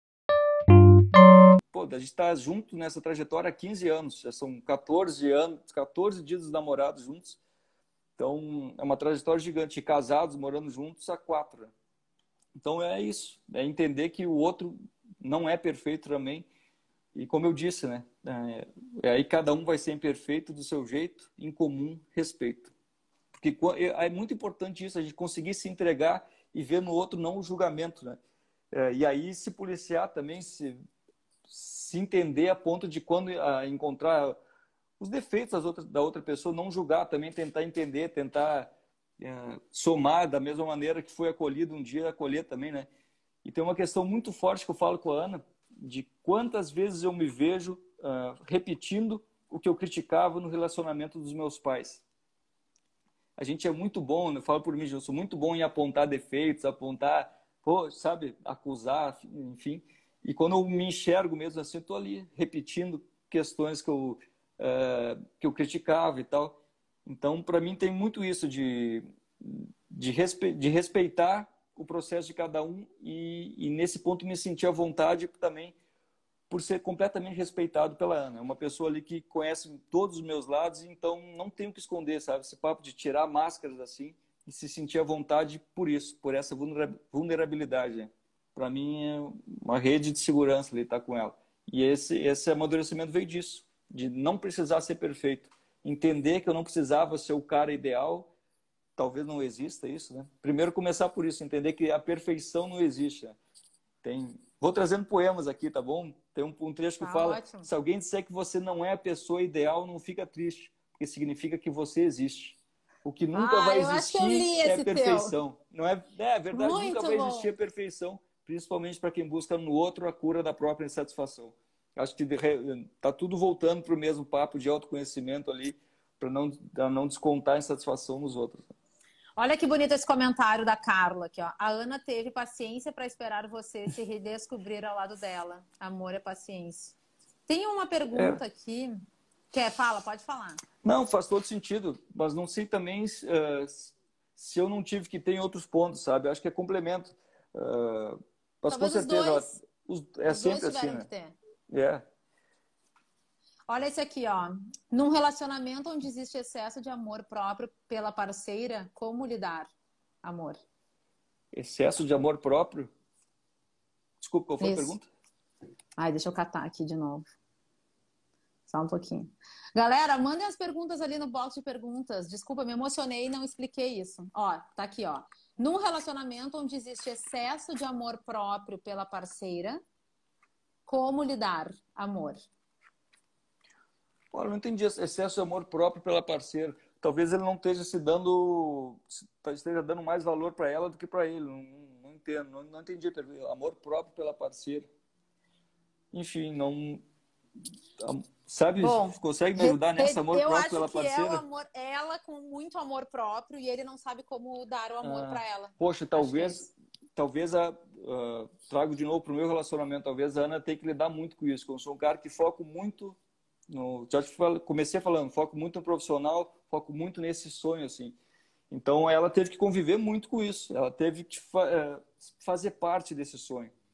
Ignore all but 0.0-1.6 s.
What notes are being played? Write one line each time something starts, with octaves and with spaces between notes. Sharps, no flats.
D5
G2 F4
F#3 D5 C6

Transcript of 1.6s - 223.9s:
Pô, a gente está junto nessa trajetória há 15 anos, já são 14 anos, 14 dias dos namorados juntos. Então, é uma trajetória gigante. Casados, morando juntos há quatro. Então é isso, é entender que o outro não é perfeito também. E como eu disse, né? É, aí cada um vai ser imperfeito do seu jeito, em comum respeito. Porque é, é muito importante isso, a gente conseguir se entregar e ver no outro não o julgamento, né? É, e aí se policiar também, se, se entender a ponto de quando a, encontrar os defeitos outras, da outra pessoa, não julgar, também tentar entender, tentar é, somar da mesma maneira que foi acolhido um dia, acolher também, né? E tem uma questão muito forte que eu falo com a Ana, de quantas vezes eu me vejo uh, repetindo o que eu criticava no relacionamento dos meus pais. A gente é muito bom, eu falo por mim, eu sou muito bom em apontar defeitos, apontar, pô, sabe, acusar, enfim. E quando eu me enxergo mesmo assim, estou ali repetindo questões que eu, uh, que eu criticava e tal. Então, para mim, tem muito isso de, de, respe, de respeitar o processo de cada um e, e, nesse ponto me sentir à vontade também por ser completamente respeitado pela Ana. É uma pessoa ali que conhece todos os meus lados, então não tenho que esconder, sabe? Esse papo de tirar máscaras assim e se sentir à vontade por isso, por essa vulnerabilidade. Para mim é uma rede de segurança estar com ela. E esse, esse amadurecimento veio disso, de não precisar ser perfeito. Entender que eu não precisava ser o cara ideal, talvez não exista isso, né? Primeiro começar por isso, entender que a perfeição não existe. Né? Tem, vou trazendo poemas aqui, tá bom? Tem um, um trecho que tá fala: ótimo. se alguém disser que você não é a pessoa ideal, não fica triste, porque significa que você existe. O que nunca ah, vai existir é perfeição. Teu. Não é, é, verdade, Muito nunca vai existir a perfeição, principalmente para quem busca no outro a cura da própria insatisfação. Acho que está tudo voltando para o mesmo papo de autoconhecimento ali, para não, não descontar a insatisfação nos outros. Olha que bonito esse comentário da Carla aqui, ó. A Ana teve paciência para esperar você se redescobrir ao lado dela. Amor é paciência. Tem uma pergunta é. aqui. Quer? Fala, pode falar. Não, faz todo sentido. Mas não sei também uh, se eu não tive que ter em outros pontos, sabe? Acho que é complemento. Uh, mas Talvez com certeza. Os dois, os, é sempre assim, né? É. Olha esse aqui, ó. Num relacionamento onde existe excesso de amor próprio pela parceira, como lidar? Amor. Excesso de amor próprio? Desculpa, qual foi Isso. a pergunta? Ai, deixa eu catar aqui de novo. Só um pouquinho. Galera, mandem as perguntas ali no box de perguntas. Desculpa, me emocionei e não expliquei isso. Ó, tá aqui, ó. Num relacionamento onde existe excesso de amor próprio pela parceira, como lidar? Amor. Olha, não entendi excesso de amor próprio pela parceira. Talvez ele não esteja se dando, esteja dando mais valor para ela do que para ele. Não, não, entendo, não, não entendi. Amor próprio pela parceira. Enfim, não. Sabe, Bom, consegue me ajudar nessa amor próprio pela parceira? Eu que é o amor, ela com muito amor próprio e ele não sabe como dar o amor ah, para ela. Poxa, talvez, é talvez a, uh, trago de novo para o meu relacionamento, talvez a Ana tenha que lidar muito com isso. Eu sou um cara que foco muito no, já comecei falando, foco muito no profissional, foco muito nesse sonho, assim. Então, ela teve que conviver muito com isso. Ela teve que fa é, fazer parte desse sonho.